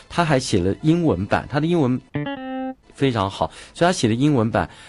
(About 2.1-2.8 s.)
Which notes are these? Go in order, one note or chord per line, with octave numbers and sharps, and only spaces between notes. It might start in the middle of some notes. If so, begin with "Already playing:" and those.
D3
C#4
C4